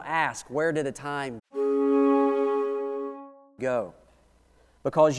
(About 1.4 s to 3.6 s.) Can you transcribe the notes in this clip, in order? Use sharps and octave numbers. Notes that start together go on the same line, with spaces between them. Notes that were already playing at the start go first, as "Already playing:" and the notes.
C#4 G#4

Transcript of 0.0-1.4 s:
ask, where did the time